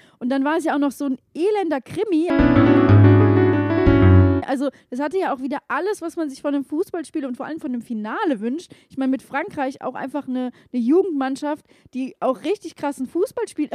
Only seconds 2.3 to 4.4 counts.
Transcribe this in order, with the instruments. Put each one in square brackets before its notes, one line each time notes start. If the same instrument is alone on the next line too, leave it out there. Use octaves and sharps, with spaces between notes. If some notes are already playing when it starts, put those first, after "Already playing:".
Already playing: [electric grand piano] C#4 E4
[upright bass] B2 [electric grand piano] B3 D4
[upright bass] A2 [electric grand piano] C#4 E4
[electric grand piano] D4 F#4
D4 F#4
[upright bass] G#2 [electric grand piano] C#4 E4
[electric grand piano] D4 F#4
E4 G#4
D4 F#4
D4 F#4
E4
F#4
[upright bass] G#2 [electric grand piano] C#4 E4
[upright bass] F#2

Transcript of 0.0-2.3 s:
Und dann war es ja auch noch so ein elender Krimi.